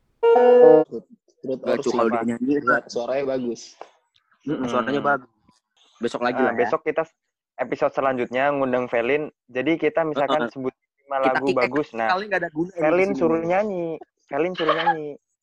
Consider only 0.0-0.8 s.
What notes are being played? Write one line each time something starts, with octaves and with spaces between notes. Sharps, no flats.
A#4
B3
D#3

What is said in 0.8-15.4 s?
truth. Truth Gak or cuy kalau dia truth. nyanyi. Suaranya bagus. Mm, Suaranya Hmm. bagus. Besok lagi Nah, lah ya. besok kita episode selanjutnya ngundang Velin. Jadi kita misalkan Heeh. sebut lima Kita lagu kick bagus. Nah, Kali nggak ada guna. Velin suruh nyanyi. Velin suruh nyanyi.